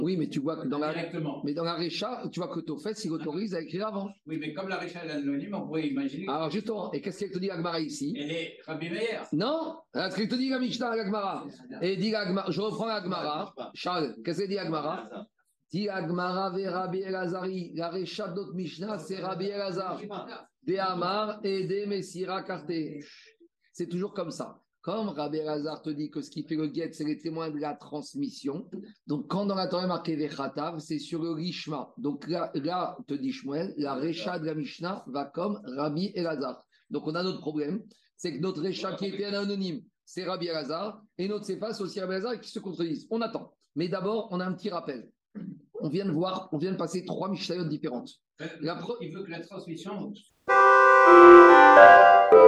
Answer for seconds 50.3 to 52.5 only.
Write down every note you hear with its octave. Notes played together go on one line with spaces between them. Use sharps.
G4 B4 C5
E4 F4
D4 G5
D5 F5
E4 A4 C5